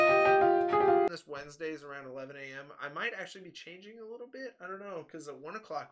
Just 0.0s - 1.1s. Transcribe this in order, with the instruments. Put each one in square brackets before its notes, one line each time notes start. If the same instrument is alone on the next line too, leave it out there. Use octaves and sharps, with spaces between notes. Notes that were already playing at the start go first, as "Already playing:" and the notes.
Already playing: [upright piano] F4 [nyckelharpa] D#5
[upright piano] G4
G4
F4
G#4
G4
F4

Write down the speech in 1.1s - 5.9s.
this Wednesdays around 11 a.m. I might actually be changing a little bit. I don't know because at one o'clock